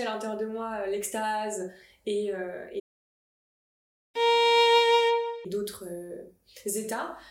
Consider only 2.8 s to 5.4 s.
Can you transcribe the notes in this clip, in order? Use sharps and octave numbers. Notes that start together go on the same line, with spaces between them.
A#4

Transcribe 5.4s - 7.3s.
d'autres états,